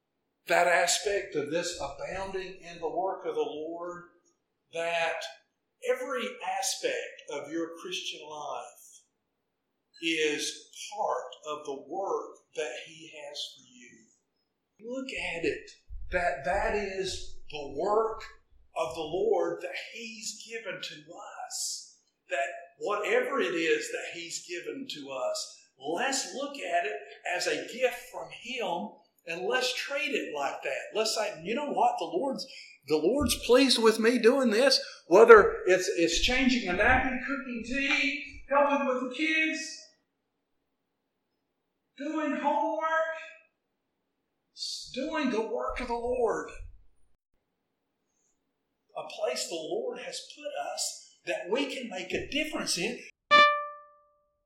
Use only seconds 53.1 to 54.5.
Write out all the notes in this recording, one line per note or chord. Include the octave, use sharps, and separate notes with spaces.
D5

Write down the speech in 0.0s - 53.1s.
that aspect of this abounding in the work of the Lord that every aspect of your Christian life is part of the work that He has for you. Look at it. That that is the work of the Lord that He's given to us. That whatever it is that He's given to us, let's look at it as a gift from Him and let's treat it like that. Let's say, you know what, the Lord's the Lord's pleased with me doing this, whether it's it's changing a napkin, cooking tea, helping with the kids, doing homework, doing the work of the Lord. A place the Lord has put us that we can make a difference in.